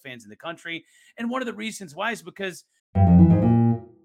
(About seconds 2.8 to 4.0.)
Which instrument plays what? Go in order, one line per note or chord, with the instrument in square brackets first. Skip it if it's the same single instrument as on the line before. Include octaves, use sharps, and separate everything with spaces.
[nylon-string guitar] G2
F2
E3
G#2
A#2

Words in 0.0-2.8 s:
fans in the country. And one of the reasons why is because